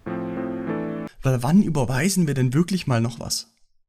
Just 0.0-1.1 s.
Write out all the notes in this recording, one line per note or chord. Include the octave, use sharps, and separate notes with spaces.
A2 F3 C4
A2 F3 C4
E3 A3 D4 A4 D5